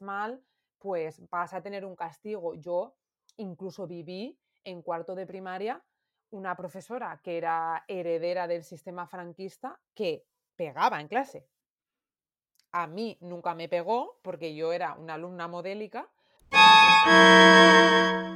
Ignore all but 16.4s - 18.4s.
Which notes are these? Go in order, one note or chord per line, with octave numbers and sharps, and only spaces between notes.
G#5 A5 C#6 D#6
F#3 E4 A#4 C#6 G6 G#6